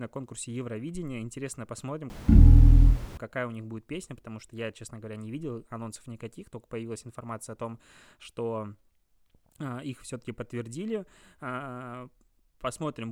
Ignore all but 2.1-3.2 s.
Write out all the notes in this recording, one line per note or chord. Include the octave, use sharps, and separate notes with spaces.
E1 C#4